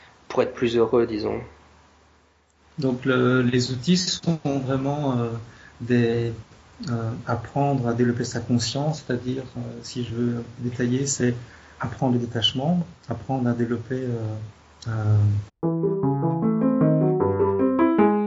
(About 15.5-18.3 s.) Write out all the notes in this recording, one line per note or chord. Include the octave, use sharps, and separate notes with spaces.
E3
G3
C#3
E3
A3
C4
D#3
F#3
G2
G3
C4
E4
G#3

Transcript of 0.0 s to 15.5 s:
pour être plus heureux, disons? Donc le, les outils sont vraiment euh, euh, apprendre à développer sa conscience, c'est-à-dire euh, si je veux détailler, c'est apprendre le détachement, apprendre à développer, euh,